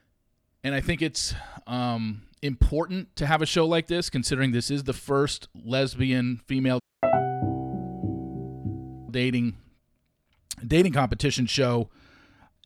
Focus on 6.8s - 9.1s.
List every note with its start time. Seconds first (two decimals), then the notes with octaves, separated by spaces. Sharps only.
7.03 E5
7.13 C3 F#5
7.42 C2
7.73 F#3
8.03 C2
8.35 C3
8.65 C2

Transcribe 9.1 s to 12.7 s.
dating dating competition show